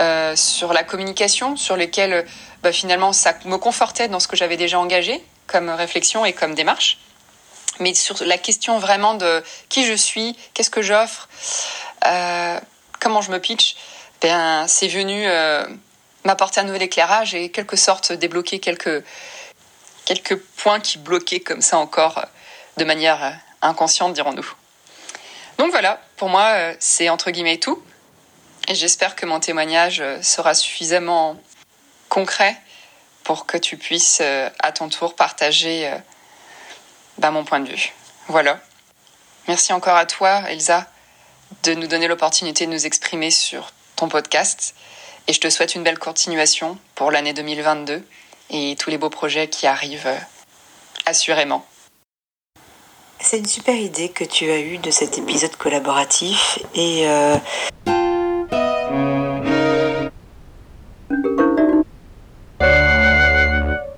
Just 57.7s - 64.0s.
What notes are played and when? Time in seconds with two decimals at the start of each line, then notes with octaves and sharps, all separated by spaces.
57.86 F4 G5 A5
58.52 B3 D#5 E5
58.90 C#3
59.43 C#3 D#4 A#4
61.10 C#4 D4
61.24 G4 A#4
61.38 D4 E4 A#4 C5 F5 C#6
61.57 D#4 F#4 D5 E5
61.69 D#4 F#4
62.60 D2 C#5 D5 F#5 C7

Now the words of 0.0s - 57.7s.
sur la communication, sur lesquels bah, finalement ça me confortait dans ce que j'avais déjà engagé comme réflexion et comme démarche. Mais sur la question vraiment de qui je suis, qu'est-ce que j'offre, comment je me pitch, ben, c'est venu m'apporter un nouvel éclairage et quelque sorte débloquer quelques, quelques points qui bloquaient comme ça encore de manière inconsciente, dirons-nous. Donc voilà, pour moi, euh, c'est entre guillemets tout. Et j'espère que mon témoignage euh, sera suffisamment concret pour que tu puisses euh, à ton tour partager bah, mon point de vue. Voilà. Merci encore à toi, Elsa, de nous donner l'opportunité de nous exprimer sur ton podcast. Et je te souhaite une belle continuation pour l'année 2022 et tous les beaux projets qui arrivent euh, assurément. C'est une super idée que tu as eue de cet épisode collaboratif et euh,